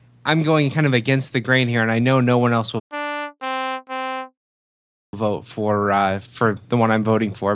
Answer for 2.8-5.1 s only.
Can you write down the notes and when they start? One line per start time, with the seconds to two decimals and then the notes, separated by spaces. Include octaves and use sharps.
2.93 D4
3.42 C4
3.90 C4